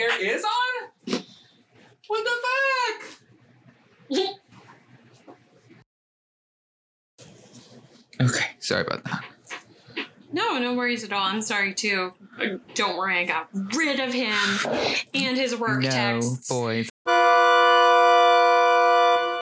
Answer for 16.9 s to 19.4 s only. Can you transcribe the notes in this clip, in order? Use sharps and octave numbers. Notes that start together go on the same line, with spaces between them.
F4 B4 D6 F#6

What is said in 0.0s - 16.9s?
air is on? What the fuck? Okay, sorry about that. No, no worries at all. I'm sorry too. Don't worry, I got rid of him and his work no texts. boys